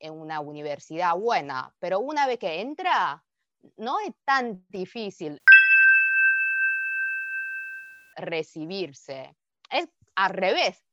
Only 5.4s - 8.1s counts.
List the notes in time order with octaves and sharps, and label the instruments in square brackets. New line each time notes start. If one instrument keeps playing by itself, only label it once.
[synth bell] G6 E7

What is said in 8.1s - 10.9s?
recibirse. Es al revés